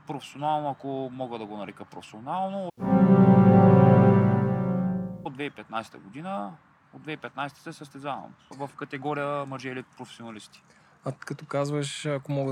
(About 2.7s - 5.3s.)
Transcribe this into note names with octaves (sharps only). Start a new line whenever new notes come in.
A1 C3 F#3 G3